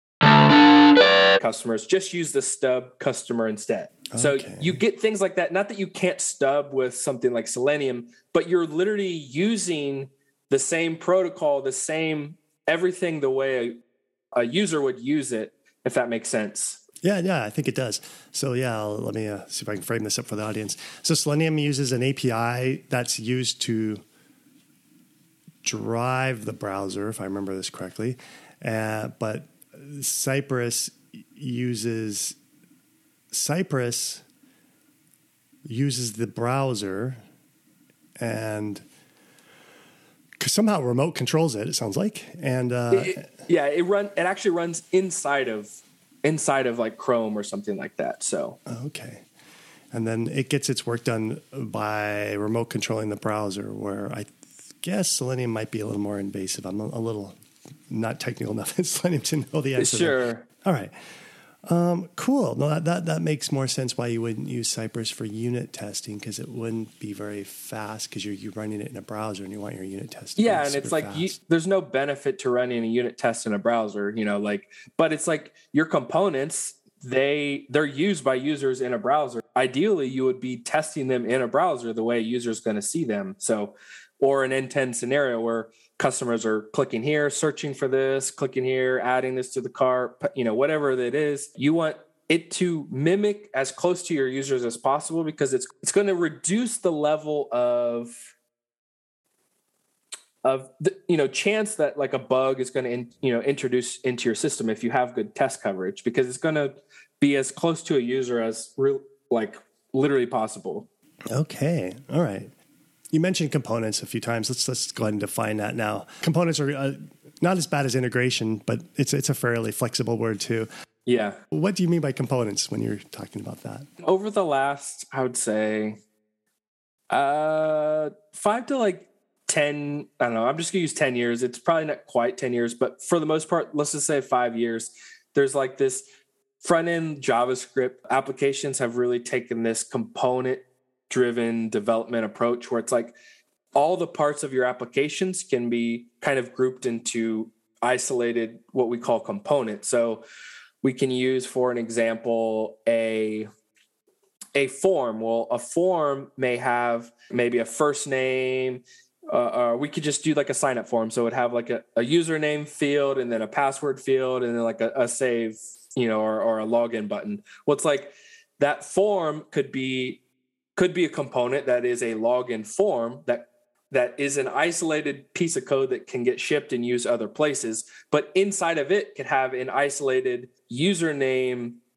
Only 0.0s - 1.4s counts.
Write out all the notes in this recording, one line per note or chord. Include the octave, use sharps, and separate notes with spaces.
D3 A3
D4 A#4
B4 D5